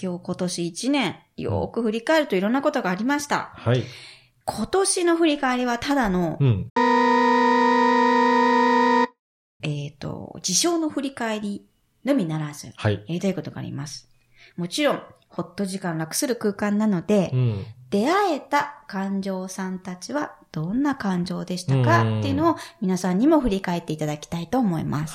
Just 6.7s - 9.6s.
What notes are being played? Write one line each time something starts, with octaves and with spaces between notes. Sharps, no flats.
B3 A#4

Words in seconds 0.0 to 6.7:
今日今年1年、よーく振り返るといろんなことがありました。はい。今年の振り返りはただの、うん。